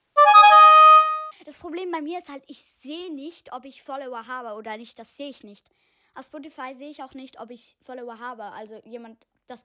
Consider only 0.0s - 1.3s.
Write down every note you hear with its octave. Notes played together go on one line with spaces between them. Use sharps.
D5
G#5
D#6
G#5
D#5